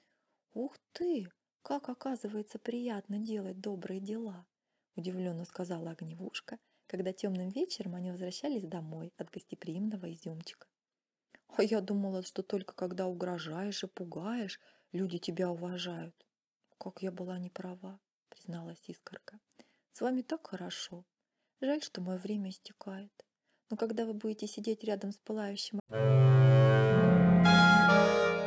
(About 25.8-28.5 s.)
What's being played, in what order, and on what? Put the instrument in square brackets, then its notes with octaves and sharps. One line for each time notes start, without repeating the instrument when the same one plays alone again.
[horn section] A2 [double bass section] C3
[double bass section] F#1 G#3 [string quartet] F3
[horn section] F5 G#5
G#3 A#4 D5